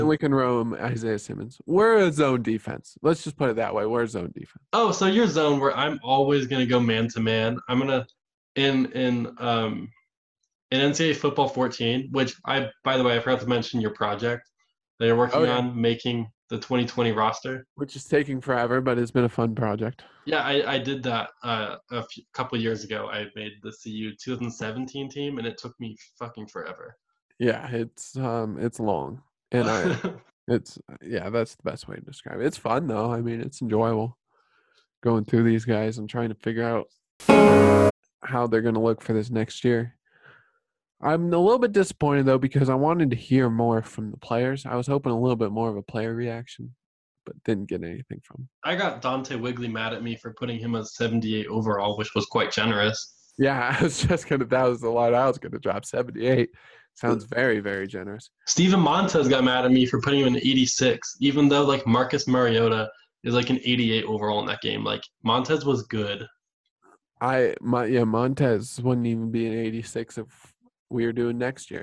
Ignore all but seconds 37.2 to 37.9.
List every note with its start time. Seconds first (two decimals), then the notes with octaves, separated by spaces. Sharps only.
37.30 G#3 C#4
37.47 G2
37.65 D#4